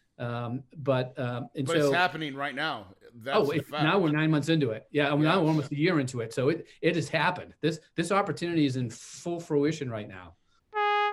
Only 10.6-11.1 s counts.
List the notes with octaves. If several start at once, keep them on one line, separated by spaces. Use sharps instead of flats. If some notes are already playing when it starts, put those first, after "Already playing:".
G#4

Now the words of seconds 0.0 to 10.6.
Um, but um, and but so, it's happening right now. That's oh, it, now we're nine months into it. Yeah, now we're almost a year into it. So it it has happened. This this opportunity is in full fruition right now.